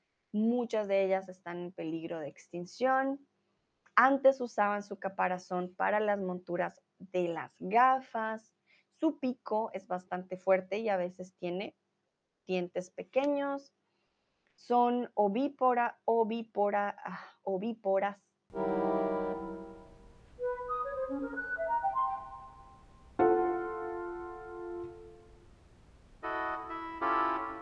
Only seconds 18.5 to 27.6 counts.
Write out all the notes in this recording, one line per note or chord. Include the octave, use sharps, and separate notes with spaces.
D#3 F#3 G3 E4 G4 A#4
B4
D#6
C#5
C5
C#4
A#4
F#6
E5
A#5
G5
C6
G5
F4 A4 F#5
E4 F#4 A4 D#5
E4 E5
C#4 E4 F4 G4 A4